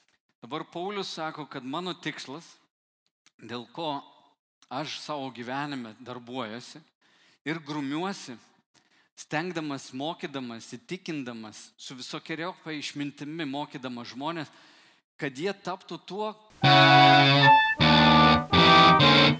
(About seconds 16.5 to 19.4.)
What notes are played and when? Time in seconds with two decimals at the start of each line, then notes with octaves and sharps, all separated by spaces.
16.64 C#3 E4 F#5
17.43 A5
17.80 D#2 B3 D4
18.53 F2 E3 D#4 G4
19.00 D3 A#3 C#4 C5